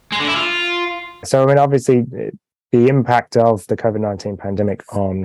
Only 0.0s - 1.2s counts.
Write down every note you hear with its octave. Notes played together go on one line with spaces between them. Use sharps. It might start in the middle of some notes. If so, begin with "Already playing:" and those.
G#3
D3
E4
F4